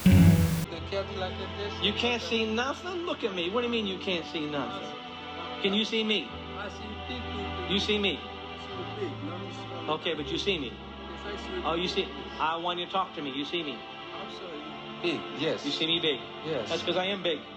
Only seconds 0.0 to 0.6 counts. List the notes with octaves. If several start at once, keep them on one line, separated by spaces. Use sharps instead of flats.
F#3
F#2
E3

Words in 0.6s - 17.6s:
The cat like this. You can't see nothing? Look at me. What do you mean you can't see nothing? Can you see me? I see big, big, You see me? Big, no small. Okay, but you see me. Yes, I see Oh, you see. I want you to talk to me. You see me. I'm sorry. Big, yes. You see me big. Yes. That's because I am big.